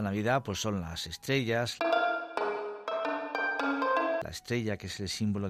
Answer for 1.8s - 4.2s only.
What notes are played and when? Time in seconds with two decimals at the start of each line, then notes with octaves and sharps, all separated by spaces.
1.81 E4
1.92 F5
2.37 G#3
2.88 E5
3.05 D4
3.35 G5
3.59 C#4
3.82 C5
3.97 E4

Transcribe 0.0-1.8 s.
de Navidad pues son las estrellas,